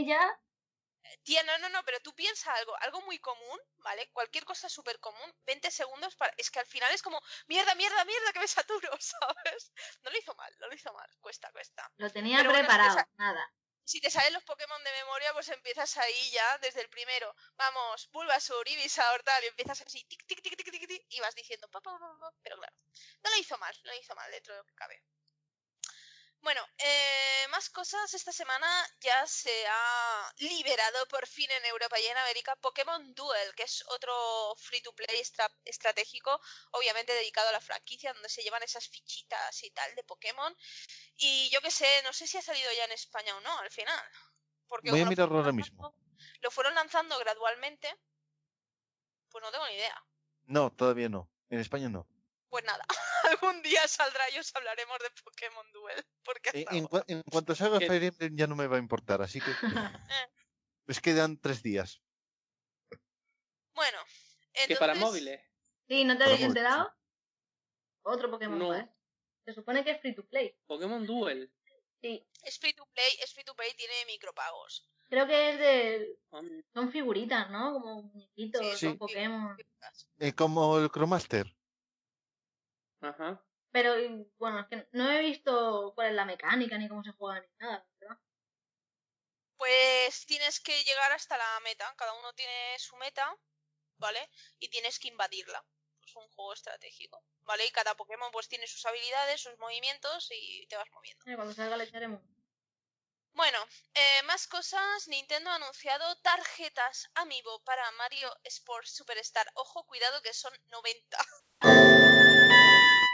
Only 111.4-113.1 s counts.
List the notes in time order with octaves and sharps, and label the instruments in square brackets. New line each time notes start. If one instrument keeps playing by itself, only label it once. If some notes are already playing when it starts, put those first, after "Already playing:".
[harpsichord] D#2 A2 C3 [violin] A6
[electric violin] B5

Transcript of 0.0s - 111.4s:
ya. Tía, no, no, no, pero tú piensa algo, algo muy común, ¿vale? Cualquier cosa súper común, 20 segundos para... Es que al final es como, mierda, mierda, mierda, que me saturo, ¿sabes? No lo hizo mal, no lo hizo mal, cuesta, cuesta. Lo tenía Pero bueno, preparado, nada. Si te salen los Pokémon de memoria, pues empiezas ahí ya desde el primero. Vamos, Bulbasaur, Ivysaur, tal, y empiezas así, tic, tic, tic, tic, tic, tic, y vas diciendo, pa, pa, pa, pa, pero claro, no lo hizo mal, no lo hizo mal dentro de lo que cabe. Bueno, eh, más cosas. Esta semana ya se ha liberado por fin en Europa y en América Pokémon Duel, que es otro free to play estra- estratégico, obviamente dedicado a la franquicia, donde se llevan esas fichitas y tal de Pokémon. Y yo qué sé, no sé si ha salido ya en España o no al final. Porque Voy a mirarlo ahora lanzando- Lo fueron lanzando gradualmente. Pues no tengo ni idea. No, todavía no. En España no. Pues nada, algún día saldrá y os hablaremos de Pokémon Duel. Porque En, cuanto salga ¿Qué? Fire Emblem ya no me va a importar, así que les quedan tres días. Bueno, Que para entonces- móviles. sí, ¿no te habéis enterado? Otro Pokémon No. más. Se supone que es free to play. Pokémon Duel. Sí. Es free to play, es free to play, tiene micropagos. Creo que es de. Hombre, Son figuritas, ¿no? Como muñequitos, Sí, son sí. Pokémon. Eh, como el Chromaster. Ajá. Pero bueno, es que no he visto cuál es la mecánica ni cómo se juega ni nada, ¿verdad? Pues tienes que llegar hasta la meta. Cada uno tiene su meta, ¿vale? Y tienes que invadirla. Es un juego estratégico, ¿vale? Y cada Pokémon pues tiene sus habilidades, sus movimientos y te vas moviendo. Cuando salga le echaremos. Bueno, eh, más cosas. Nintendo ha anunciado tarjetas Amiibo para Mario Sports Superstar. Ojo, cuidado que son 90.